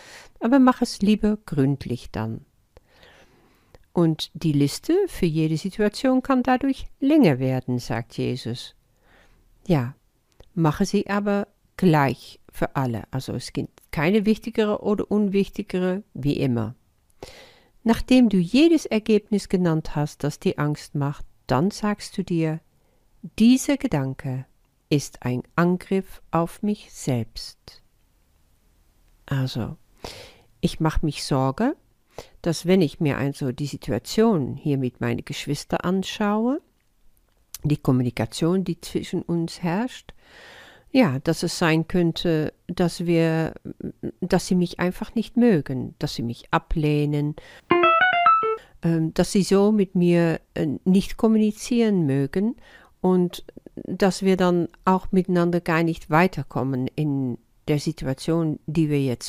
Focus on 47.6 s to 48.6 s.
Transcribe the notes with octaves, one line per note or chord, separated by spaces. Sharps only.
F4
E5
F#5
F5
E6
A4